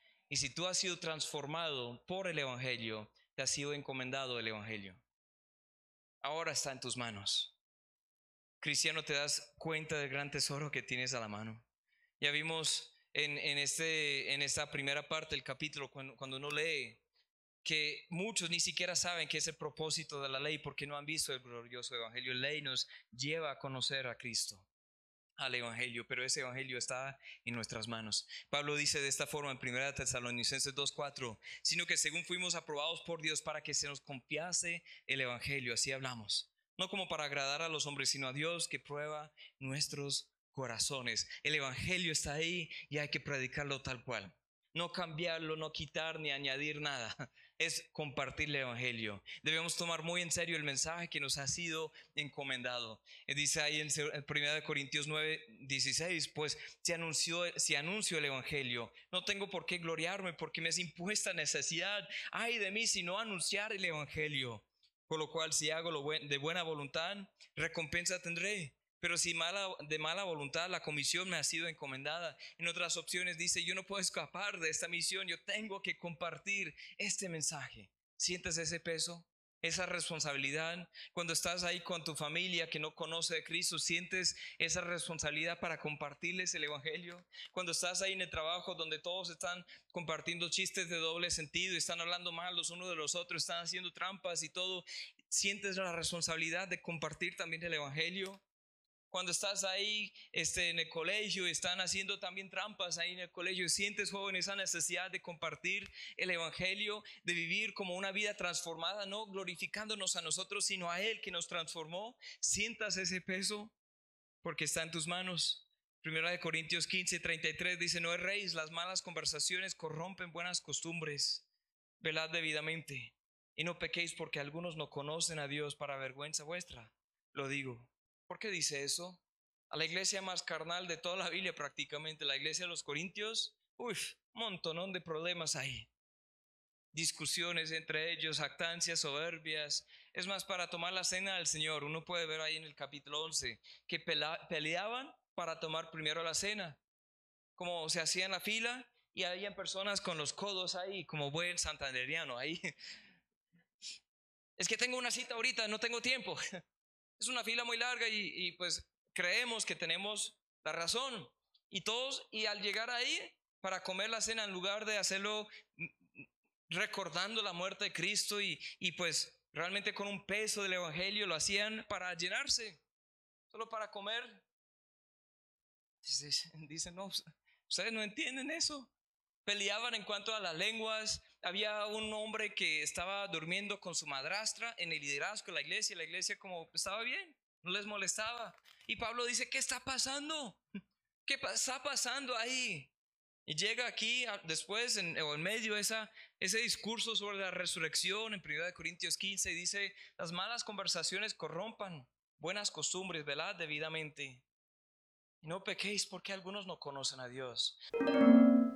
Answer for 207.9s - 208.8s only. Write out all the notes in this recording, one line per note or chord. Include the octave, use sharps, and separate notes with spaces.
A#4
C#4
D5
C4
A#3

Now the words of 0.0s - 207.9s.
Y si tú has sido transformado por el Evangelio, te ha sido encomendado el Evangelio. Ahora está en tus manos. cristiano, te das cuenta del gran tesoro que tienes a la mano. Ya vimos en, en, este, en esta primera parte del capítulo, cuando, cuando uno lee, que muchos ni siquiera saben qué es el propósito de la ley porque no han visto el glorioso evangelio. La ley nos lleva a conocer a Cristo, al evangelio, pero ese evangelio está en nuestras manos. Pablo dice de esta forma en 1 Tesalonicenses 2:4, sino que según fuimos aprobados por Dios para que se nos confiase el evangelio, así hablamos, no como para agradar a los hombres, sino a Dios que prueba nuestros corazones. El evangelio está ahí y hay que predicarlo tal cual no cambiarlo, no quitar ni añadir nada, es compartir el Evangelio. Debemos tomar muy en serio el mensaje que nos ha sido encomendado. Eh, dice ahí en 1 Corintios 9, 16, pues si anunció, si anuncio el Evangelio, no tengo por qué gloriarme porque me es impuesta necesidad. Ay de mí si no anunciar el Evangelio. Por lo cual si hago de buena voluntad, recompensa tendré. Pero si de mala voluntad la comisión me ha sido encomendada, en otras opciones dice, yo no puedo escapar de esta misión, yo tengo que compartir este mensaje. ¿Sientes ese peso? Esa responsabilidad, cuando estás ahí con tu familia que no conoce a Cristo, sientes esa responsabilidad para compartirles el Evangelio. Cuando estás ahí en el trabajo donde todos están compartiendo chistes de doble sentido, están hablando mal los unos de los otros, están haciendo trampas y todo, sientes la responsabilidad de compartir también el Evangelio cuando estás ahí este, en el colegio, están haciendo también trampas ahí en el colegio, sientes joven esa necesidad de compartir el Evangelio, de vivir como una vida transformada, no glorificándonos a nosotros, sino a Él que nos transformó, sientas ese peso porque está en tus manos. Primera de Corintios 15, 33 dice, no erréis, las malas conversaciones corrompen buenas costumbres, velad debidamente y no pequéis porque algunos no conocen a Dios para vergüenza vuestra, lo digo. ¿Por qué dice eso? A la iglesia más carnal de toda la Biblia prácticamente, la iglesia de los Corintios, uff, montón de problemas ahí. Discusiones entre ellos, actancias, soberbias. Es más, para tomar la cena del Señor, uno puede ver ahí en el capítulo 11 que peleaban para tomar primero la cena. Como se hacían la fila y había personas con los codos ahí, como buen santanderiano ahí. Es que tengo una cita ahorita, no tengo tiempo. Es una fila muy larga y, pues creemos que tenemos la razón. Y todos, y al llegar ahí para comer la cena, en lugar de hacerlo recordando la muerte de Cristo y, y pues realmente con un peso del Evangelio, lo hacían para llenarse, solo para comer. Dicen, no, ustedes no entienden eso. Peleaban en cuanto a las lenguas. Había un hombre que estaba durmiendo con su madrastra en el liderazgo de la iglesia. La iglesia como estaba bien, no les molestaba. Y Pablo dice, ¿qué está pasando? ¿Qué está pasando ahí? Y llega aquí después, en, o en medio, esa, ese discurso sobre la resurrección en 1 Corintios 15, y dice, las malas conversaciones corrompan buenas costumbres, velad debidamente. No pequéis porque algunos no conocen a Dios.